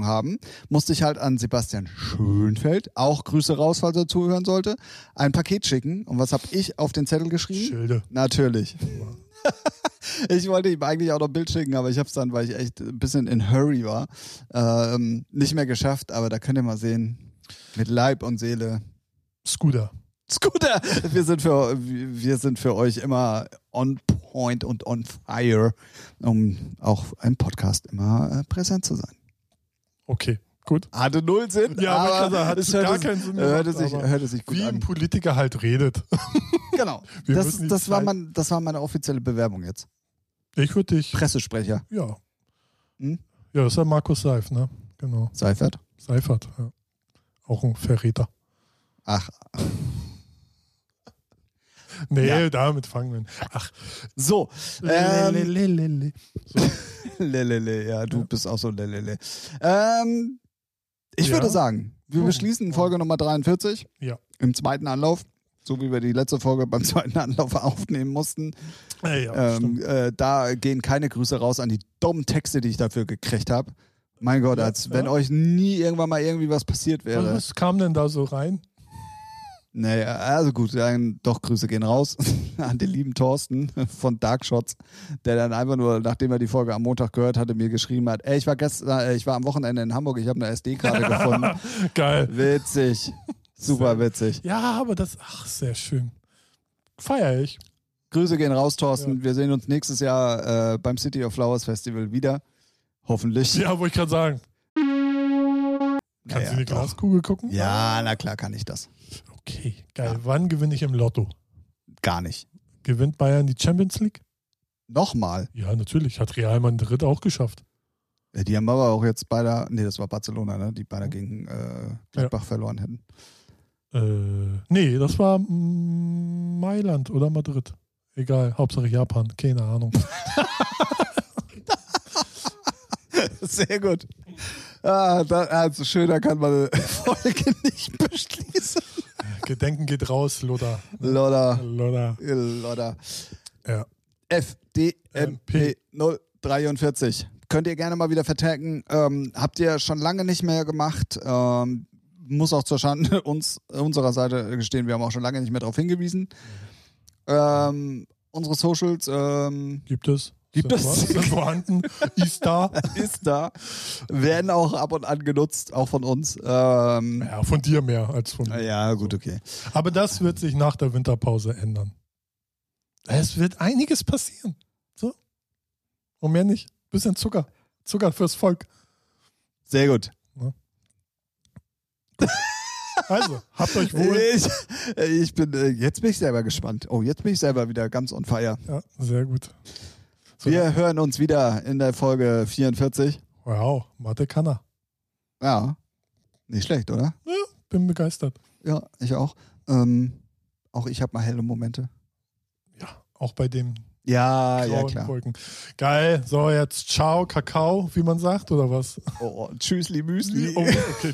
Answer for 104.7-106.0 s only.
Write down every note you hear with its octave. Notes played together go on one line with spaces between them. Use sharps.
D#4
C#4
C#4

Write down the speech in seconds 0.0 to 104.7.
haben, musste ich halt an Sebastian Schönfeld, auch Grüße raus, falls er zuhören sollte, ein Paket schicken. Und was habe ich auf den Zettel geschrieben? Schilde. Natürlich. Ich wollte ihm eigentlich auch noch ein Bild schicken, aber ich habe es dann, weil ich echt ein bisschen in Hurry war, ähm, nicht mehr geschafft. Aber da könnt ihr mal sehen, mit Leib und Seele. Scooter. Scooter, wir sind für wir sind für euch immer on point und on fire, um auch im Podcast immer äh, präsent zu sein. Okay, gut. Hatte null Sinn, Ja, aber aber klar, hat es gar hörte, keinen Sinn hörte, gemacht, sich, aber hörte sich gut Wie an. ein Politiker halt redet. Genau. Wir Das, das, war mein, das war meine offizielle Bewerbung jetzt. Ich würde dich, Pressesprecher. ja. Hm? Ja, das ist ja Markus Seif, ne? Genau. Seifert. Seifert, ja. Auch ein Verräter. Ach. Nee, Ja. damit fangen wir an. Ach, So, ähm, lelelelele. So. lelele, ja, du bist auch so lelele. Ähm, ich Ja. würde sagen, wir beschließen Folge Nummer 43 Ja. im zweiten Anlauf, so wie wir die letzte Folge beim zweiten Anlauf aufnehmen mussten. Ja, ja, Ähm, äh, da gehen keine Grüße raus an die dummen Texte, die ich dafür gekriegt habe. Mein Gott, Ja, als wenn ja. euch nie irgendwann mal irgendwie was passiert wäre. Was kam denn da so rein? Naja, also gut, dann doch Grüße gehen raus an den lieben Thorsten von Darkshots, der dann einfach nur, nachdem er die Folge am Montag gehört hatte, mir geschrieben hat, ey, ich war gestern, äh, ich war am Wochenende in Hamburg, ich habe eine SD-Karte gefunden. Geil. Witzig. Super witzig. Ja, aber das, ach, sehr schön. Feier ich. Grüße gehen raus, Thorsten. Wir sehen uns nächstes Jahr äh, beim City of Flowers Festival wieder. Hoffentlich. Ja, wollte ich gerade sagen.